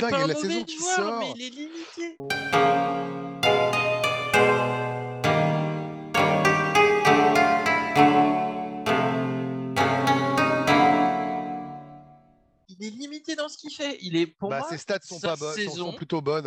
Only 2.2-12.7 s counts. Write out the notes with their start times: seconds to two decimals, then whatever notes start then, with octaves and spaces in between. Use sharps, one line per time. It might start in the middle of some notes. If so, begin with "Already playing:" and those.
Already playing: C#3
2.30 G5
2.52 C#3 F3 A#3
3.43 B2 G#3 F5
3.73 D#5
4.04 D5
4.33 B2 G#3 C5
5.24 D#3 G3 A#3
6.14 D#3 G3 A#3 C#5
6.45 G4
6.75 G#4
7.05 D3 F#3 A3 G4
7.35 F4
7.66 E4
7.96 D3 F#3 A3
8.86 C3 F3 A3
9.76 C3 F3 A3 C#4
10.07 C#4
10.37 D#4
10.67 D3 F#3 A#3 E4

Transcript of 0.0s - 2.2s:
pas Et un la saison qui joueur, sort, mais il est limité.